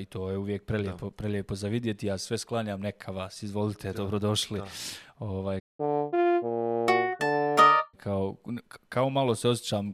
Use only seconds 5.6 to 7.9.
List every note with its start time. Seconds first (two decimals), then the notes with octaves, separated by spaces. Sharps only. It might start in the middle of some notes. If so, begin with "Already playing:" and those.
5.80 D3
6.13 F4
6.43 A#2
6.88 F#4
7.21 D3 A5
7.57 A#4 D5 D#5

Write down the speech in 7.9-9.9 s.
kao kao malo se osjećam